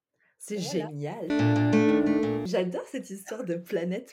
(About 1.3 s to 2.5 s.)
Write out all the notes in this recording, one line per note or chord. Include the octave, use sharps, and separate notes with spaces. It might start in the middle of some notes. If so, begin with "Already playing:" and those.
Already playing: A3 D4
A#2
A#2
A3
D#2
A3
A#2